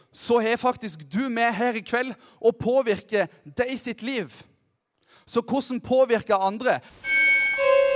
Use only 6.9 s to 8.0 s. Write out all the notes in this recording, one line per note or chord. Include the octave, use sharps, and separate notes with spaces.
G6 C#7
C5 C#5